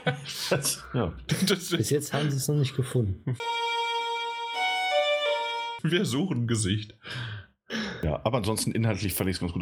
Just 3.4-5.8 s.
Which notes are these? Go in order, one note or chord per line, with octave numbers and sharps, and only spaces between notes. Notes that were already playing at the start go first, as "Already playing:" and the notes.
Already playing: A#4
F#5
D5
A#4